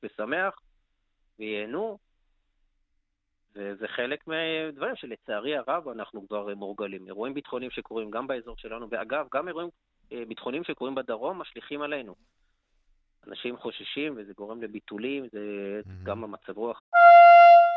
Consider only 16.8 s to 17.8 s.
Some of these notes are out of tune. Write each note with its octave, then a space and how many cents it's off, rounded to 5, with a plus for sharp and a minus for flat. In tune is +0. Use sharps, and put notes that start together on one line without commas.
F5 -20